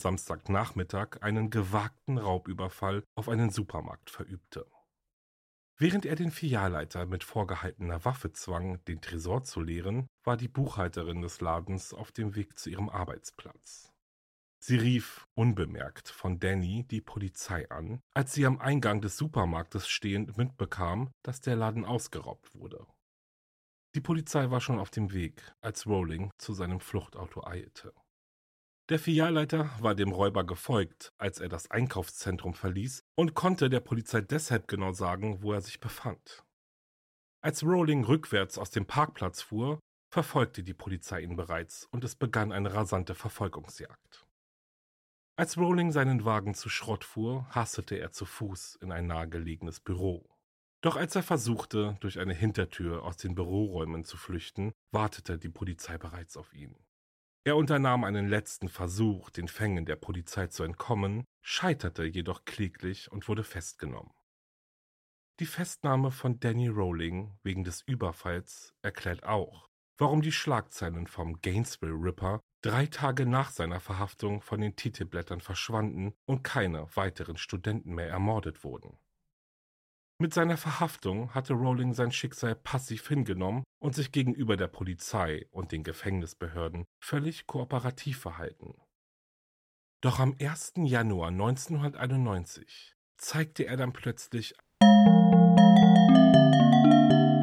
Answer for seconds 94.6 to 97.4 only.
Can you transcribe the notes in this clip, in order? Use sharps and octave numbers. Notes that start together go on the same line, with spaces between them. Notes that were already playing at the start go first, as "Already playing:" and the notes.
G#3 F5
F3
F3
G#3 F5
F#5
F3
F5
C4
E5
D3 E5
F5
A#3
F#5
D4
F5
D3 E5